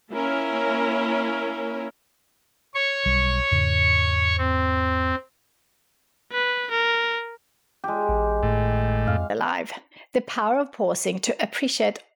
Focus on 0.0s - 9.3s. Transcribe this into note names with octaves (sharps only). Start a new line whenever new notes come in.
A#3 C#4 E4 A#4
C#5 C#6
B1 G3
E2 G#2 C#3
C4
B4
A#4
G#3 G4
A1
G#1 A2
F2 F5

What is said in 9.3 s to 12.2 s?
alive. The power of pausing to appreciate